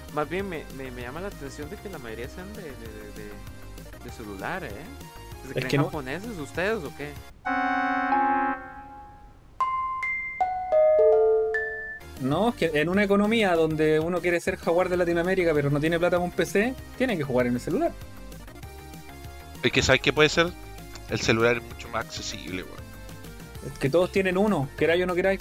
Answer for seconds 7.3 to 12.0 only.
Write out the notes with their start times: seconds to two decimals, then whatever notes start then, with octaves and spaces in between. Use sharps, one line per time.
7.46 C4 C#4 F#5
8.12 F4 G#5
9.60 C6
10.03 C7
10.41 F#5
10.72 D#5
10.99 A4
11.12 F5
11.54 A6